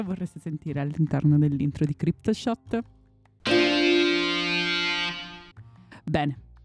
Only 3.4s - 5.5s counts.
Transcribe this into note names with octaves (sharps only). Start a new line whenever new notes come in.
F3 C4 D4 F4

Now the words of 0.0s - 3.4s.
vorreste sentire all'interno dell'intro di CryptoShot?